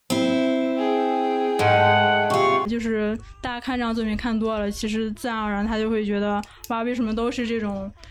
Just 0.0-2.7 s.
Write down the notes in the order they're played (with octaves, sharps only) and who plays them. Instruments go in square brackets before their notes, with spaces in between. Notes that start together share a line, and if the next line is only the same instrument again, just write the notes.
[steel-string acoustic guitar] C4 E4
[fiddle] G#4 G5
[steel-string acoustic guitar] G#2 [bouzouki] G#3 A3 D#4 [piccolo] F#5
[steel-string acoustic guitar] C3 F4 [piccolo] C#6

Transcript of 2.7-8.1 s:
就是大家看这样作品看多了，其实自然而然他就会觉得，哇，为什么都是这种